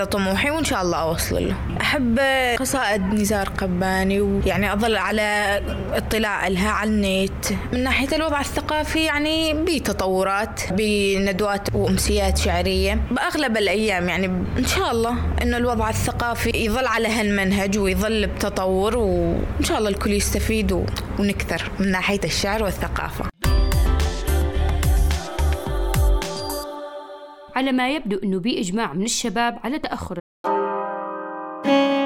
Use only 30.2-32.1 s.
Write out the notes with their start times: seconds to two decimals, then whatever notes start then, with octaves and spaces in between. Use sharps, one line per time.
30.44 F3 G3 D#4
31.65 C#4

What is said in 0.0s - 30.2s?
طموحي وإن شاء الله أوصل له. أحب قصائد نزار قباني ويعني أظل على اطلاع لها على النت. من ناحية الوضع الثقافي يعني بتطورات بندوات وأمسيات شعرية. بأغلب الأيام يعني إن شاء الله إنه الوضع الثقافي يظل على هالمنهج ويظل بتطور وإن شاء الله الكل يستفيد ونكثر من ناحية الشعر والثقافة. على ما يبدو أنه بإجماع من الشباب على تأخر